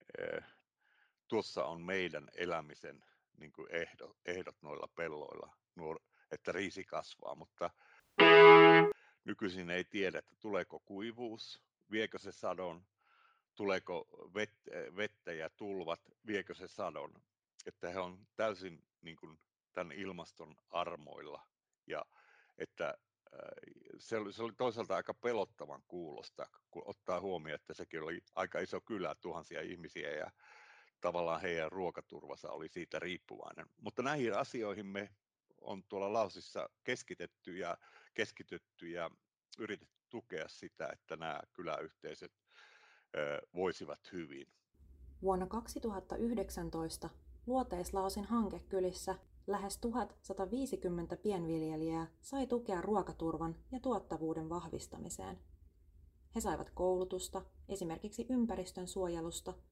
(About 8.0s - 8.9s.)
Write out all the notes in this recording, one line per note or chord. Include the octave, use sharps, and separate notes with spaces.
E3 G#4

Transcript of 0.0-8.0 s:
äh, tuossa on meidän elämisen niin kuin ehdot, ehdot noilla pelloilla, nuor, että riisi kasvaa, mutta